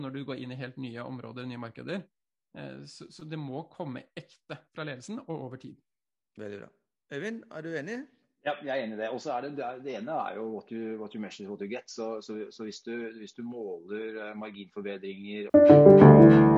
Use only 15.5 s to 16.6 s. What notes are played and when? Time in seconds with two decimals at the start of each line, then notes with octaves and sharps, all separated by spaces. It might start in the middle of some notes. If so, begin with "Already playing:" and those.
15.54 D4
15.69 D3
15.86 G3
16.01 D2
16.18 E3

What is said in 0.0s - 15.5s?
når du går inn i helt nye områder, nye markeder. Så, så det må komme ekte fra ledelsen og over tid. Veldig bra. Øyvind, er du enig? Ja, jeg er enig i det. Og så er det, det ene er jo what you, what you measure, what you get. Så, så, så hvis, du, hvis, du, måler marginforbedringer